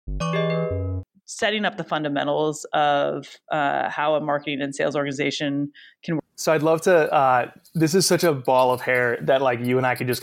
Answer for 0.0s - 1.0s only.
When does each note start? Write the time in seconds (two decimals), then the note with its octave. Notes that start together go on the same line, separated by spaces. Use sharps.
0.07 G1
0.20 E3 D5 C#6 D6
0.33 G4 G#4 D#5
0.50 B4
0.70 F#2